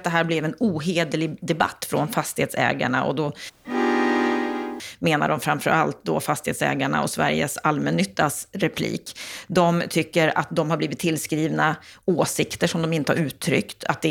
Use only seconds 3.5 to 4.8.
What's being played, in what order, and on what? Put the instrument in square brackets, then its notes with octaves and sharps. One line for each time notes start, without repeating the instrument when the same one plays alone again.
[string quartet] B3 D4 D#4 F4 G4 G#4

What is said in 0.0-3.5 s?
det här blev en ohederlig debatt från fastighetsägarna och då